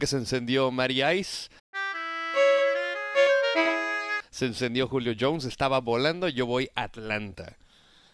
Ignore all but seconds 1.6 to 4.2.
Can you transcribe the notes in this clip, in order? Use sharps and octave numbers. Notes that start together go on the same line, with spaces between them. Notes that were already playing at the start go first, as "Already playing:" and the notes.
G4
E4
C#5
F4
G#4
F4 C#5
C5
A#4
E4 G#4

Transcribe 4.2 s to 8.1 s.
se encendió Julio Jones, estaba volando, yo voy a Atlanta.